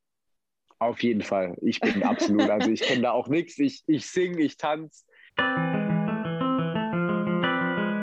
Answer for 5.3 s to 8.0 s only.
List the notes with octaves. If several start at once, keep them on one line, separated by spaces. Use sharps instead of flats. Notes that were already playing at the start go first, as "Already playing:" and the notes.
C4 B4 D5
E3
G#3
E3
A3
E3
C4
E3
A3
F3
G#3
F3
C4 B4 D5
F3
G#3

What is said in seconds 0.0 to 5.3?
Auf jeden Fall. Ich bin absolut. Also ich kenne da auch nichts. Ich, ich singe, ich tanze.